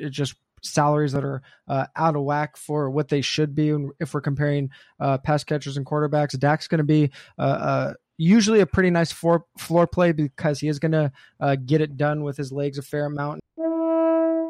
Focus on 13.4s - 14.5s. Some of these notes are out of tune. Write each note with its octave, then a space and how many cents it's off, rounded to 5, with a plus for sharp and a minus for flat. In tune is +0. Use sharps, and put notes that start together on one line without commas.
E4 -20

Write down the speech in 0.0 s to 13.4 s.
It's just salaries that are uh, out of whack for what they should be. And if we're comparing uh, pass catchers and quarterbacks, Dak's going to be uh, uh usually a pretty nice floor, floor play because he is going to uh, get it done with his legs a fair amount.